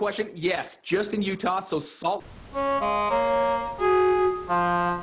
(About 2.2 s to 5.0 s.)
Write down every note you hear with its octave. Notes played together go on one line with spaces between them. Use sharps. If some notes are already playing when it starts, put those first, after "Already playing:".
C#4 C#5
G#3 F5
A#3 C#5
F#4 G#4
F3 F5